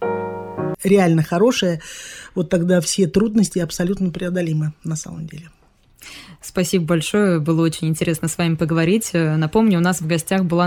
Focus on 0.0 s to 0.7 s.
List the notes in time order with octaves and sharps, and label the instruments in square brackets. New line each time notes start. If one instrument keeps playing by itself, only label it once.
[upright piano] G#2 F#3 A#4
D#3 F#3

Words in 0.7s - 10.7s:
реально хорошая, вот тогда все трудности абсолютно преодолимы на самом деле. Спасибо большое, было очень интересно с вами поговорить. Э, Напомню, у нас в гостях была